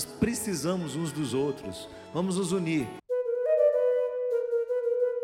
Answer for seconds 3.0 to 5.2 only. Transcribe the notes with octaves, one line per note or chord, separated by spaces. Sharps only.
B4
A#4
B4
D#5
D5
B4
A#4
A#4
B4
A#4
B4